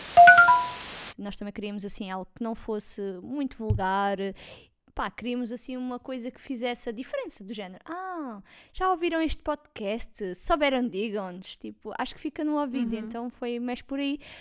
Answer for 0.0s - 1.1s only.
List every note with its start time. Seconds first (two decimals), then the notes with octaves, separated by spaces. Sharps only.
0.17 F5
0.27 F#6
0.38 F6
0.48 B5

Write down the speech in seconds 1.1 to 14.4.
Nós também queríamos assim algo que não fosse muito vulgar. Pá, queríamos assim uma coisa que fizesse a diferença do género. Ah, já ouviram este podcast? Souberam, digam-nos. Tipo, acho que fica no ouvido. Uhum. Então foi mais por aí.